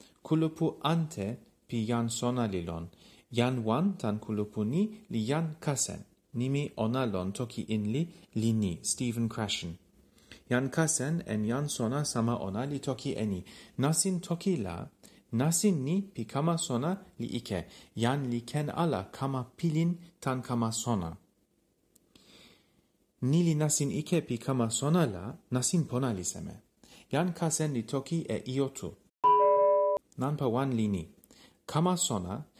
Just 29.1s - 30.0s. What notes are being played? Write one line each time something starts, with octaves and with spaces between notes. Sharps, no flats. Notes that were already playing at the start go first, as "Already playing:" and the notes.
G#4 B5
D5
D5
G#4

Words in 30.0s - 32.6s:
nanpa wan li ni. Kama sona